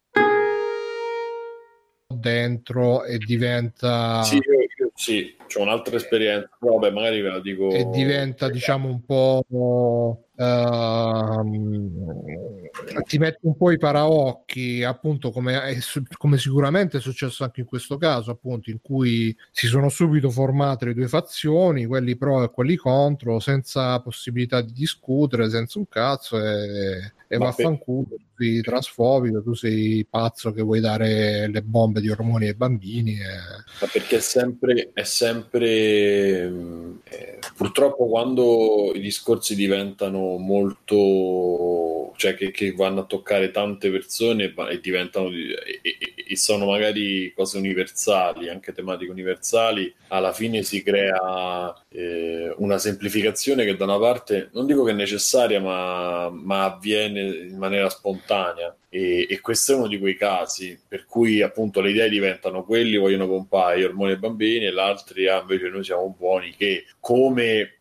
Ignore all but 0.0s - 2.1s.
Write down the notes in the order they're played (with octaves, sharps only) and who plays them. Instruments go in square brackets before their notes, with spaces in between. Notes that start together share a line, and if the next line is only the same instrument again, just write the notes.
[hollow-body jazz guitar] G#4 [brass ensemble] A#4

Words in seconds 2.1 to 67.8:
dentro e diventa, Sì, sì, c'ho un'altra esperienza, vabbè, magari ve la dico... e diventa, diciamo, un po'. Ehm, ti metti un po' i paraocchi, appunto, come, come sicuramente è successo anche in questo caso, appunto, in cui si sono subito formate le due fazioni, quelli pro e quelli contro, senza possibilità di discutere, senza un cazzo, e, e vaffanculo, tu sei transfobico, tu sei pazzo che vuoi dare le bombe di ormoni ai bambini. E... Ma perché è sempre, è sempre eh, purtroppo quando i discorsi diventano molto cioè che, che vanno a toccare tante persone e diventano di- e, e- e sono magari cose universali, anche tematiche universali, alla fine si crea eh, una semplificazione che da una parte non dico che è necessaria, ma, ma avviene in maniera spontanea. E, e questo è uno di quei casi per cui appunto le idee diventano quelli vogliono pompare gli ormoni ai bambini e l'altri ah, invece noi siamo buoni che come